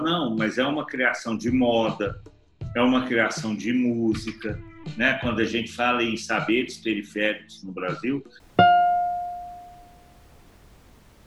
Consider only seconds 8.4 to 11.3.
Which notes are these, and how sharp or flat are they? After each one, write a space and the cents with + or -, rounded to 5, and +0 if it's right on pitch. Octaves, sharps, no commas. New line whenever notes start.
F5 +25